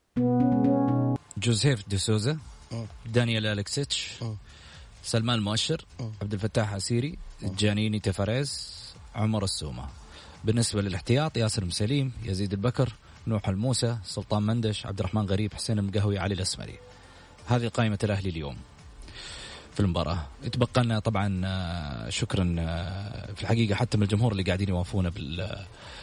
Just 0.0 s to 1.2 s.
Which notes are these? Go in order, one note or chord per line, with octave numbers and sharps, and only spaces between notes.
B2 B3
C#4
G#3
C#4
B2 D#4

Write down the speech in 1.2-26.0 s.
جوزيف دي سوزا دانيال الكسيتش سلمان المؤشر عبد الفتاح عسيري جانيني تفاريز عمر السومة. بالنسبة للاحتياط ياسر مسليم يزيد البكر نوح الموسى سلطان مندش عبد الرحمن غريب حسين المقهوي علي الأسمري. هذه قائمة الأهلي اليوم في المباراة. يتبقى لنا طبعا آه، شكرا آه، في الحقيقة حتى من الجمهور اللي قاعدين يوافونا بال